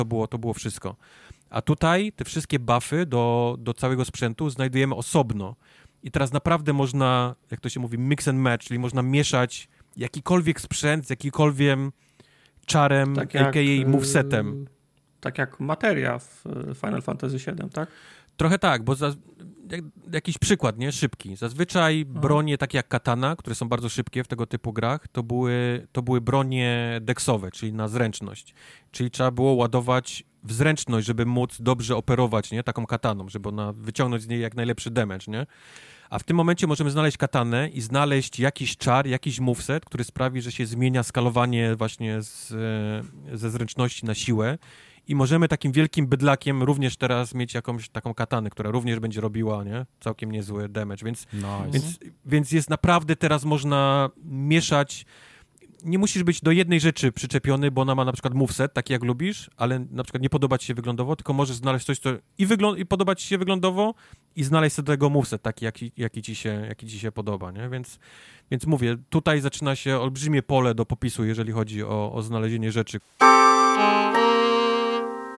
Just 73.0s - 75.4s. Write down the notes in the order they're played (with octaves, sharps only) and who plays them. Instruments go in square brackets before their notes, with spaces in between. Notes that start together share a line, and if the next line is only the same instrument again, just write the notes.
[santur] C4 G4 A4 [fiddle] D6
[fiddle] G#3
[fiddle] A#3 [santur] A#5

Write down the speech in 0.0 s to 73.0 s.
było, to było wszystko. A tutaj te wszystkie buffy do, do całego sprzętu znajdujemy osobno. I teraz naprawdę można, jak to się mówi, mix and match, czyli można mieszać jakikolwiek sprzęt z jakikolwiek czarem, aka y, movesetem. Tak jak materia w Final Fantasy VII, tak? Trochę tak, bo za, jak, jakiś przykład, nie? Szybki. Zazwyczaj bronie takie jak katana, które są bardzo szybkie w tego typu grach, to były, to były bronie deksowe, czyli na zręczność. Czyli trzeba było ładować w zręczność, żeby móc dobrze operować, nie? Taką kataną, żeby ona wyciągnąć z niej jak najlepszy damage, nie? A w tym momencie możemy znaleźć katanę i znaleźć jakiś czar, jakiś moveset, który sprawi, że się zmienia skalowanie właśnie z, e, ze zręczności na siłę i możemy takim wielkim bydlakiem również teraz mieć jakąś taką katanę, która również będzie robiła, nie? Całkiem niezły damage, więc, Nice. więc, więc jest naprawdę teraz można mieszać nie musisz być do jednej rzeczy przyczepiony, bo ona ma na przykład moveset, taki jak lubisz, ale na przykład nie podoba ci się wyglądowo, tylko możesz znaleźć coś, co i, wyglą- i podoba ci się wyglądowo i znaleźć sobie do tego moveset taki, jaki, jaki, ci się, jaki ci się podoba, nie? Więc, więc mówię, tutaj zaczyna się olbrzymie pole do popisu, jeżeli chodzi o, o znalezienie rzeczy,